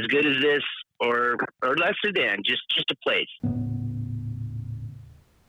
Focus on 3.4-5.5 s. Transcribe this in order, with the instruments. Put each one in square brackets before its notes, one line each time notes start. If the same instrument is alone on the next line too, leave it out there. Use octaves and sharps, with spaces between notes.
[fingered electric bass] D#1 A2 C#3 B3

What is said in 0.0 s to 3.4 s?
good as this, or or lesser than, just just a place,